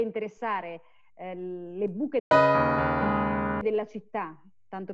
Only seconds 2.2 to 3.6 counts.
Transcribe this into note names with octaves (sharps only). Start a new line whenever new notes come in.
C#3 B4 D#5
D#2
D#2
G#3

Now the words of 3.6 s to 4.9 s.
della città, tanto